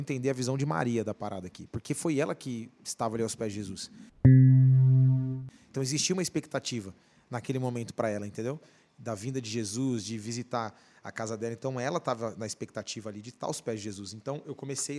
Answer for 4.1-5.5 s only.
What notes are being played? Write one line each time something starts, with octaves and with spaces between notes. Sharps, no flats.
C3